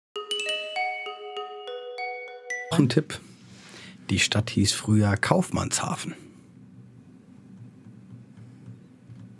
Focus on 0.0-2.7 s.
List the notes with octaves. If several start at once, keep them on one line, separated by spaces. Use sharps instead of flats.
G#4
F#7
E7
D#5 F#7
F#5
G#4
G#4
B4
F#5
B4
B6